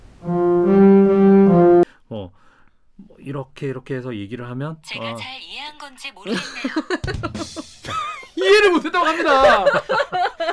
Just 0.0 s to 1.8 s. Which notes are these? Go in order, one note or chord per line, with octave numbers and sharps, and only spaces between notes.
F3
G3
G3
F3